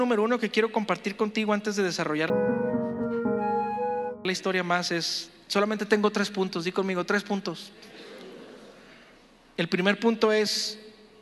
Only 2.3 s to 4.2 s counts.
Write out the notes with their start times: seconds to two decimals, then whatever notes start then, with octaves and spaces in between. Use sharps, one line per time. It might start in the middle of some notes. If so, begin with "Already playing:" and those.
Already playing: C#3 F#3 G#3 B4
2.48 A#3
2.61 D#5
2.73 A#3
2.99 A#3 A#4
3.25 G#3
3.37 G#5
3.76 B4